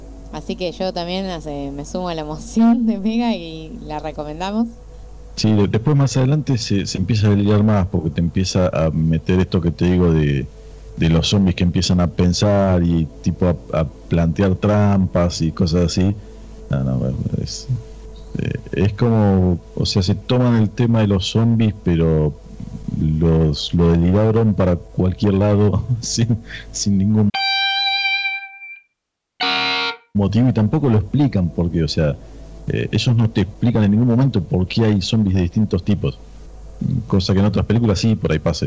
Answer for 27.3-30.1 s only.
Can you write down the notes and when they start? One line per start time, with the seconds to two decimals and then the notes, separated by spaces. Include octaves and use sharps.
27.35 G5
29.41 A#4 F#5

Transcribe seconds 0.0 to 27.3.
Así que yo también me sumo a la emoción de Mega y la recomendamos. Sí, de- después más adelante se, empieza a delirar más, porque te empieza a meter esto que te digo de, de los zombies que empiezan a pensar y tipo a, plantear trampas y cosas así. Es, eh, es como, o sea, se toman el tema de los zombies, pero los lo deliraron para cualquier lado sin, sin ningún